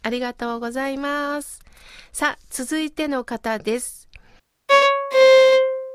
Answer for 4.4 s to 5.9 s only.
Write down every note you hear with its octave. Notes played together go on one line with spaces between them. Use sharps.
C#5
C5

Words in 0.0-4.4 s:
ありがとうございます。さあ、続いての方です。